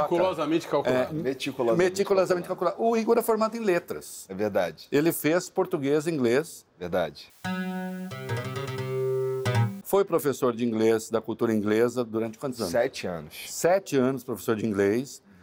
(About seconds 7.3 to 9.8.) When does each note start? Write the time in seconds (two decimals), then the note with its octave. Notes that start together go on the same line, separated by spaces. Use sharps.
7.44 F#3
8.11 C3
8.29 A#2
8.37 B2
8.44 C3
8.56 C#3
8.67 C3
8.78 C3
9.45 B2
9.55 A#2